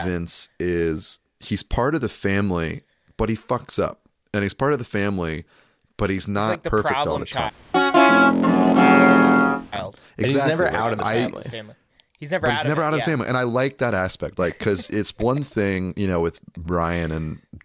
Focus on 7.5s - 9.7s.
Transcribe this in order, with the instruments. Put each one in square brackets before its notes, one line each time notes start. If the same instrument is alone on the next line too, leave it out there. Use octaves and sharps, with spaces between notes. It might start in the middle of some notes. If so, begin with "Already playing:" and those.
[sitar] C#4 F#4
C#4 E4 F4
[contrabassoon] F1
[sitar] F#2 C3
C#3 F#3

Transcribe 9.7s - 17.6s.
child. And he's never out of the I- family. family. He's never out he's of never it, out of the yeah. family, and I like that aspect. Like, because it's one thing, you know, with Brian and